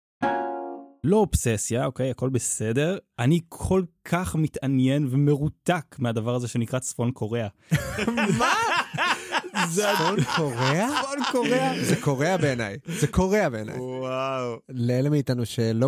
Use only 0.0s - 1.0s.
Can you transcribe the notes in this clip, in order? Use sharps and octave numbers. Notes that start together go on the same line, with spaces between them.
A#3 C#4 F4 F#4 G#5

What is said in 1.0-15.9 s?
לא אובססיה, אוקיי? הכל בסדר. אני כל כך מתעניין ומרותק מהדבר הזה שנקרא צפון קוריאה. צפון קוריאה? צפון קוריאה. זה קוריאה בעיניי. זה קוריאה בעיניי. וואו. לאלה מאיתנו שלא